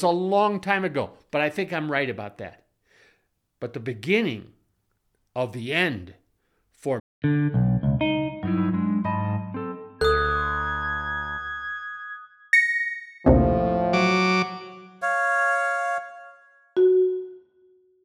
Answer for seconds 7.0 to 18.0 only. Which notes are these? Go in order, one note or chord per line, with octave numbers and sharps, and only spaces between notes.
D3
B1
C#2
D#4
G2 F#3 D#4 E4
G#3 D4
G#2 D#5 A5 B5
C4 A4
D2 A4 D#6 F#6 G#6
A#6 C#7
A#1 D#2 A2 C3 F3
F#3 D6
C#5 F5
F#4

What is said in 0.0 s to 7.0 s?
a long time ago, but I think I'm right about that. But the beginning of the end for